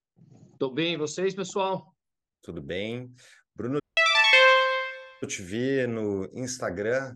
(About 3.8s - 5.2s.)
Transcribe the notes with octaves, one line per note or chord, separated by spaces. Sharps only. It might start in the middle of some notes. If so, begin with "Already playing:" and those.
E5
D6
A5
C#6
C5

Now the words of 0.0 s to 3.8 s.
Tudo bem, e vocês, pessoal? Tudo bem. Bruno,